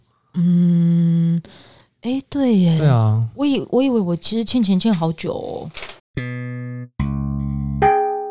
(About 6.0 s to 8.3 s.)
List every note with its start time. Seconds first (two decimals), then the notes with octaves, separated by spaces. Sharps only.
6.17 B2
6.99 C#2
7.82 G#4 G5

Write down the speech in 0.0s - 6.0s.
嗯，哎，对耶，对啊，我以我以为我其实欠钱欠好久哦，